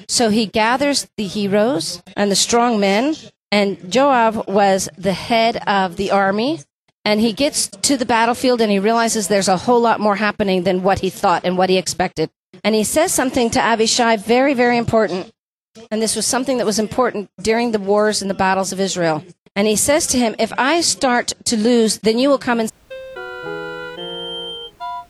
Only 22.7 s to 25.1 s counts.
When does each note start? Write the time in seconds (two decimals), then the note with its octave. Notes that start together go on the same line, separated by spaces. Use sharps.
22.90 C5
23.16 F#4 B4 F6
23.43 E3 G#4
23.97 F3 A#4 G7
24.80 F5 B5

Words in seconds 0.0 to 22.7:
So he gathers the heroes and the strong men, and Joab was the head of the army. And he gets to the battlefield and he realizes there's a whole lot more happening than what he thought and what he expected. And he says something to Abishai very, very important. And this was something that was important during the wars and the battles of Israel. And he says to him, If I start to lose, then you will come and